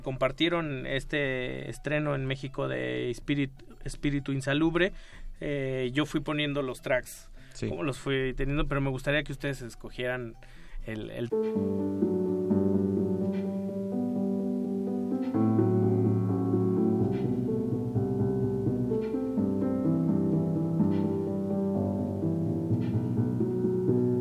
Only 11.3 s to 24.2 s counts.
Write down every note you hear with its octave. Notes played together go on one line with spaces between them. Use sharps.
A3
G2
D4
F#3
D4
G2
G2
F#3
G3
G3
G3
B3
G3
B3
G3
B3
C4
A2
F#3
A1
F#3
A1
F#3
A2
C2
B2
A3
B2
C2
C2
C2
B2
A3
C4
G2
C4
E3
G2
E3
E3
G2
G3
G3
G3
G1
G1
E3
G1
B1
B1
B1
F#3
F#3
B2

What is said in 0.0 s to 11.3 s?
compartieron este estreno en México de Spirit, Espíritu Insalubre. Eh, yo fui poniendo los tracks, Sí. como los fui teniendo, pero me gustaría que ustedes escogieran el, el